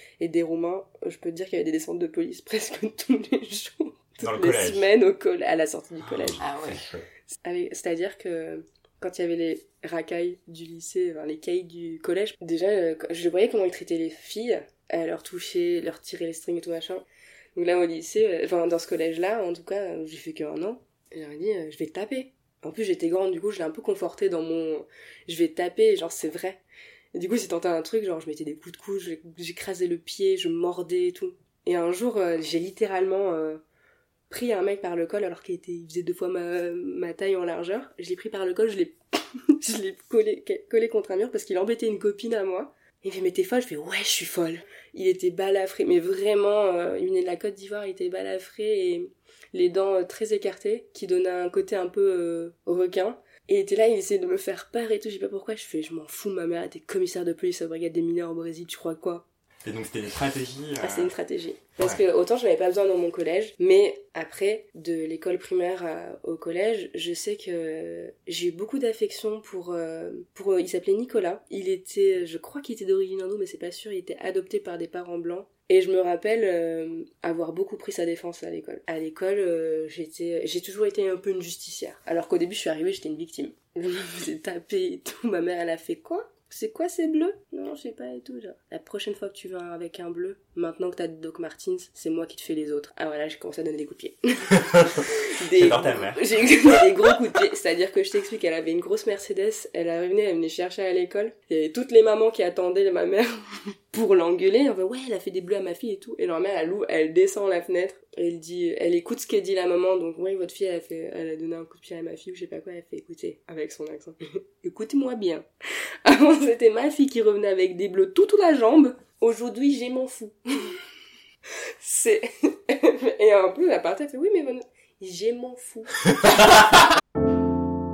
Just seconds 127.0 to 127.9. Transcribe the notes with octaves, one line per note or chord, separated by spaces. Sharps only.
F2 D3 A3 C4 A4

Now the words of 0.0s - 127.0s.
et des Roumains, euh, je peux te dire qu'il y avait des descentes de police presque tous les jours, toutes les semaines au à la sortie du ah, collège. Ah ouais. C'est-à-dire que quand il y avait les racailles du lycée, enfin, les cailles du collège, déjà, euh, je voyais comment ils traitaient les filles, à leur toucher, leur tirer les strings et tout machin. Donc là, au lycée, enfin, dans ce collège-là, en tout cas, j'ai fait qu'un an, j'aurais dit, je vais te taper. En plus, j'étais grande, du coup, je l'ai un peu conforté dans mon, je vais taper, genre, c'est vrai. Et du coup, c'est tenté un truc, genre je mettais des coups de couche, j'écrasais le pied, je mordais et tout. Et un jour, euh, j'ai littéralement euh, pris un mec par le col alors qu'il était, faisait deux fois ma, ma taille en largeur. Je l'ai pris par le col, je l'ai, je l'ai collé, collé contre un mur parce qu'il embêtait une copine à moi. Il fait mais t'es folle, je fais ouais je suis folle. Il était balafré, mais vraiment, euh, il venait de la Côte d'Ivoire, il était balafré et les dents très écartées, qui donnaient un côté un peu requin. Et il était là, il essayait de me faire peur et tout, je sais pas pourquoi, je fais, je m'en fous, ma mère était commissaire de police à la brigade des mineurs au Brésil, tu crois quoi? Et donc c'était une stratégie. Ah, c'est une stratégie. Parce que autant je n'avais pas besoin dans mon collège, mais après, de l'école primaire au collège, je sais que j'ai eu beaucoup d'affection pour, euh, pour, il s'appelait Nicolas. Il était, je crois qu'il était d'origine hindoue, mais c'est pas sûr, il était adopté par des parents blancs. Et je me rappelle euh, avoir beaucoup pris sa défense à l'école. À l'école, euh, j'étais, j'ai toujours été un peu une justicière. Alors qu'au début, je suis arrivée, j'étais une victime. Je me faisais taper et tout. Ma mère, elle a fait quoi? C'est quoi ces bleus Non, je sais pas et tout. Genre. La prochaine fois que tu vas avec un bleu, maintenant que t'as Doc Martens, c'est moi qui te fais les autres. Ah voilà, j'ai commencé à donner des coups de pied. des, ta mère. J'ai des gros coups de pied. C'est-à-dire que je t'explique, elle avait une grosse Mercedes, elle venait, elle venait chercher à l'école. Il y avait toutes les mamans qui attendaient ma mère pour l'engueuler. On ouais, elle a fait des bleus à ma fille et tout. Et mère, elle ouvre, elle descend la fenêtre. Elle dit, elle écoute ce qu'elle dit la maman. Donc ouais, votre fille, elle a fait, elle a donné un coup de pied à ma fille ou je sais pas quoi. Elle fait écoutez avec son accent. Écoutez-moi bien. Avant c'était ma fille qui revenait avec des bleus toute la jambe. Aujourd'hui, j'ai m'en fous. C'est et en plus la partie elle fait oui mais j'ai m'en fous.